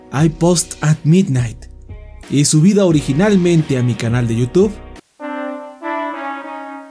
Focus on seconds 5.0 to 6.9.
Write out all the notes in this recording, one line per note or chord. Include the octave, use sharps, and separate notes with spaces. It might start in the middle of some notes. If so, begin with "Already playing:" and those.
C4 D4
D4 E4
C#4 D#4
C#4 D#4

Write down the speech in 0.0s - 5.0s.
I Post at Midnight y subida originalmente a mi canal de YouTube